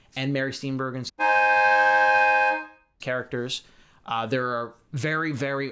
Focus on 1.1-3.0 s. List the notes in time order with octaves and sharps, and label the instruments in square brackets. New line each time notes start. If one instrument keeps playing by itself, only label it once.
[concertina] D#4 C5 G#5